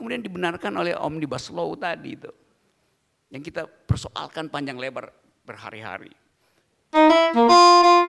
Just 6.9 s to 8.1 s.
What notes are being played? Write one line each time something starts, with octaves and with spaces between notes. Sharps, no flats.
D#4
E4
A#3
F4
F4